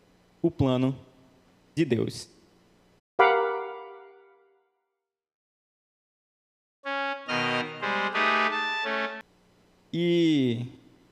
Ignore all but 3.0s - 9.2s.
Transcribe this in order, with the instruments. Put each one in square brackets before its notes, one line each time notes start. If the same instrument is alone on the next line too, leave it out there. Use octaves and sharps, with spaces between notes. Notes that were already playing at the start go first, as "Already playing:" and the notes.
[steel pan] G4 A#4 F5 F#5 B5 D6
[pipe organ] C#4
B2 D#3 D#5 F6
G3 G#3 C5
A3 D#4 G4 G#4 B4
A5
A3 C#4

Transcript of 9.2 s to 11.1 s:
E